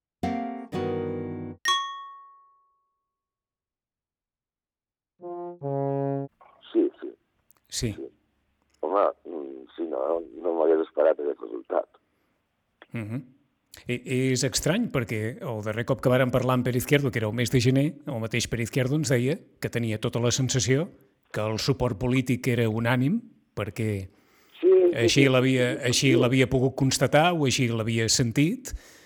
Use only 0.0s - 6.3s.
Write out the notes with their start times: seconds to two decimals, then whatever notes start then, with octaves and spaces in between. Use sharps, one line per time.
0.23 A3 A#3 C4 G4 F5 F#5
0.72 G2 D#3 E3 B3 F#4 A#4
1.65 C#6 A#6
5.22 F3
5.62 C#3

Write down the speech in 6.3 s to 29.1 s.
Sí, sí. Sí. Home, mm, sí, no, no m'hagués esperat aquest resultat. Uh -huh. I, és estrany perquè el darrer cop que vàrem parlar amb Pere Izquierdo, que era el mes de gener, el mateix Pere Izquierdo ens deia que tenia tota la sensació que el suport polític era unànim perquè Sí, sí, així l'havia pogut constatar o així l'havia sentit.